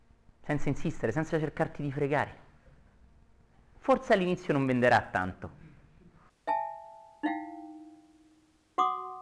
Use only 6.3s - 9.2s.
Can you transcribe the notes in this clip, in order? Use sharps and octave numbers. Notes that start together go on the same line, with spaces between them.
E5 G#5 A5
D#4 E4 F5 G5
F#4 F#5 C6 D6 D#6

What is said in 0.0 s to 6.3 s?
senza insistere, senza cercarti di fregare. Forse all'inizio non venderà tanto,